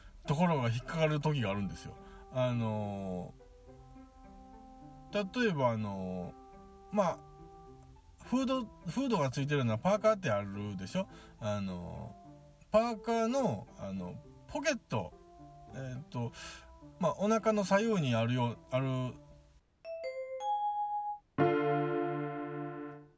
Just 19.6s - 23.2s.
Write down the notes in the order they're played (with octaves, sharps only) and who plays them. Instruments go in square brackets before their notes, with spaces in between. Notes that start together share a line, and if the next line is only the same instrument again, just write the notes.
[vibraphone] E5
C5
G#5
[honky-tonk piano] D3 F4